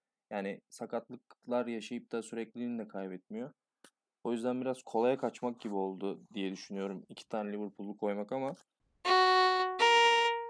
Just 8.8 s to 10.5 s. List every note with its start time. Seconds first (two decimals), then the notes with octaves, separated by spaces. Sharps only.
9.05 F#4
9.79 A#4